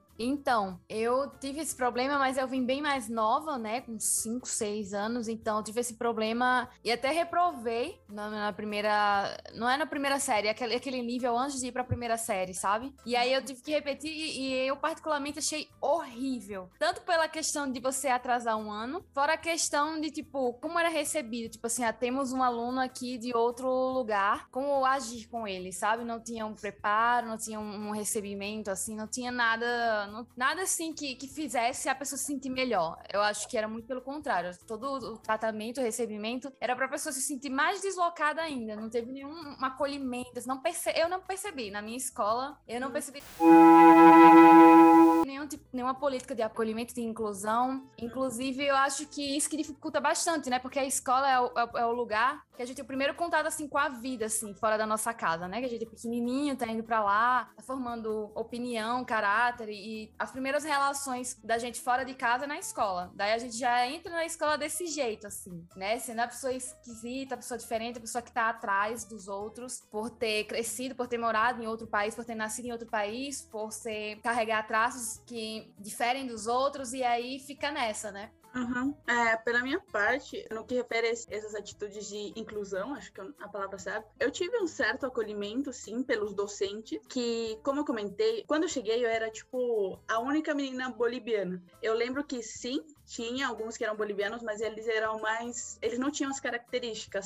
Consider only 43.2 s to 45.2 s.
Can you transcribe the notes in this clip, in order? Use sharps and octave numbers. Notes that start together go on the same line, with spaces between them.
E4 B4 G#5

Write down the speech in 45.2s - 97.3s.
nenhum tipo, nenhuma política de acolhimento, de inclusão. Inclusive, eu acho que isso que dificulta bastante, né? Porque a escola é o, é, é o lugar que a gente tem o primeiro contato, assim, com a vida, assim, fora da nossa casa, né? Que a gente é pequenininho, tá indo para lá, tá formando opinião, caráter e as primeiras relações da gente fora fora de casa na escola. Daí a gente já entra na escola desse jeito, assim, né? Sendo a pessoa esquisita, a pessoa diferente, a pessoa que tá atrás dos outros, por ter crescido, por ter morado em outro país, por ter nascido em outro país, por ser carregar traços que diferem dos outros, e aí fica nessa, né? Uhum. É, pela minha parte, no que refere a essas atitudes de inclusão, acho que é a palavra certa, eu tive um certo acolhimento, sim, pelos docentes, que, como eu comentei, quando eu cheguei eu era, tipo, a única menina boliviana. Eu lembro que, sim, tinha alguns que eram bolivianos, mas eles eram mais. Eles não tinham as características,